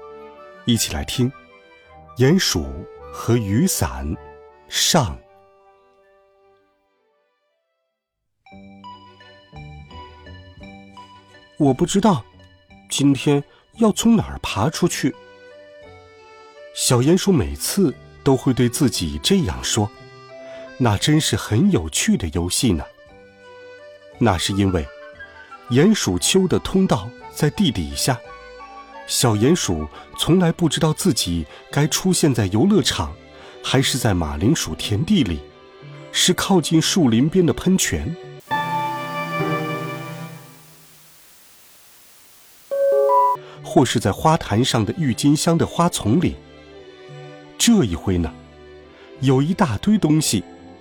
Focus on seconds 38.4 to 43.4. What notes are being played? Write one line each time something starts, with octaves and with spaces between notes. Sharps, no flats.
C3 E3 D5 A5
D#3 G4
C#5
G#4
B5